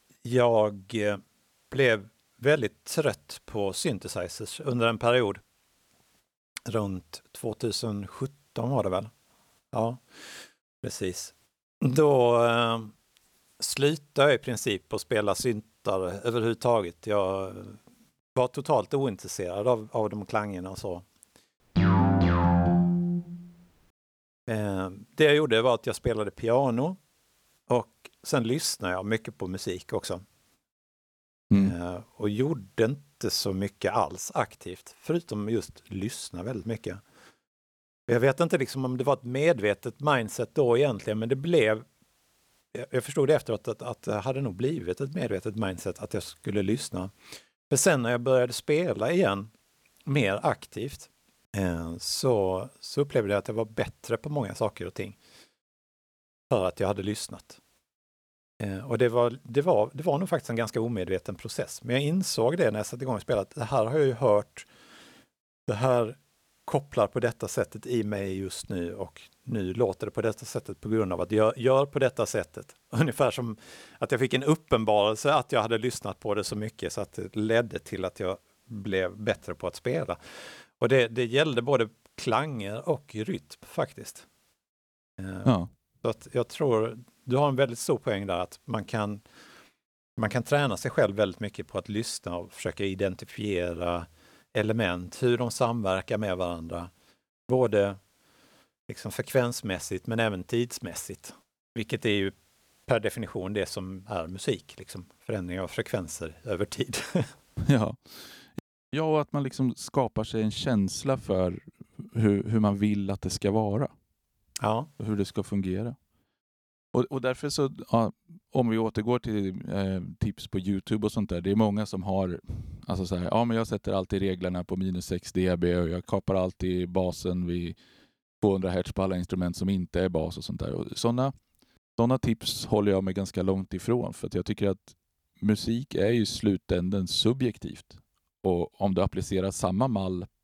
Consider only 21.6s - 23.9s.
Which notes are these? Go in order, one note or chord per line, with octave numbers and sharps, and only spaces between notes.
G2 F3
C4
F2 C4
F3
F3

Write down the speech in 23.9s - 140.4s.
Eh, det jag gjorde var att jag spelade piano och sen lyssnade jag mycket på musik också. Mm. Eh, och gjorde inte så mycket alls aktivt, förutom just lyssna väldigt mycket. Jag vet inte liksom om det var ett medvetet mindset då egentligen, men det blev jag- förstod efteråt att, att det hade nog blivit ett medvetet mindset att jag skulle lyssna. För sen när jag började spela igen mer aktivt eh, så, så upplevde jag att jag var bättre på många saker och ting. För att jag hade lyssnat. Eh, och det var, det, var, det var nog faktiskt en ganska omedveten process. Men jag insåg det när jag satte igång och spelade, att det här har jag ju hört. Det här kopplar på detta sättet i mig just nu och nu låter det på detta sättet på grund av att jag gör på detta sättet. Ungefär som att jag fick en uppenbarelse att jag hade lyssnat på det så mycket så att det ledde till att jag blev bättre på att spela. Och det, det gällde både klanger och rytm faktiskt. Eh, Ja. så att jag tror du har en väldigt stor poäng där att man kan, man kan träna sig själv väldigt mycket på att lyssna och försöka identifiera element, hur de samverkar med varandra. Både liksom frekvensmässigt men även tidsmässigt. Vilket är ju per definition det som är musik, liksom förändring av frekvenser över tid. Ja. ja, och att man liksom skapar sig en känsla för hur, hur man vill att det ska vara. ja, och hur det ska fungera. Och, och därför så, ja, om vi återgår till eh, tips på Youtube och sånt där. Det är många som har, alltså så här, ja men jag sätter alltid reglerna på minus 6 dB och jag kapar alltid basen vid 200 Hz på alla instrument som inte är bas och sånt där. Och sådana, sådana tips håller jag mig ganska långt ifrån för att jag tycker att musik är ju i slutänden subjektivt. Och om du applicerar samma mall